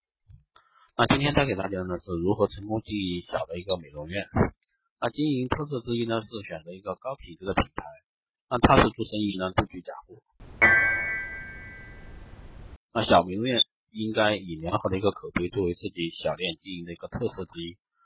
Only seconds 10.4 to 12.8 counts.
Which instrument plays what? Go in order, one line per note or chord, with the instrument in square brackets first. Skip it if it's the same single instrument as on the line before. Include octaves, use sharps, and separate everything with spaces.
[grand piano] G6 A6 B6 C#7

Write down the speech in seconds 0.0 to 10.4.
那今天带给大家呢是如何成功经营小的一个美容院。那经营特色之一呢是选择一个高品质的品牌，那踏实做生意呢不拘假货。